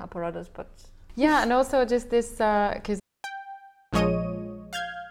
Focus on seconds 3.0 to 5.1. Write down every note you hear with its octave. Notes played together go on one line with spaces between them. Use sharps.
G5
A#1 F3 G#3 C#5 D#5 D#7
F5 F6 G6 G#6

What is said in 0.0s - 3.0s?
apparatus, but yeah, and also just this because